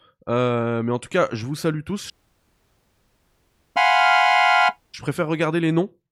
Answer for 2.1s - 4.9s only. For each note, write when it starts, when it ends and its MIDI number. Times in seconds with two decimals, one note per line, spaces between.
3.77 4.68 77
3.77 4.68 78
3.77 4.68 80
3.77 4.68 83
3.77 4.68 84
3.77 4.68 89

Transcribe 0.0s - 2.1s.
Euh, mais en tout cas, je vous salue tous.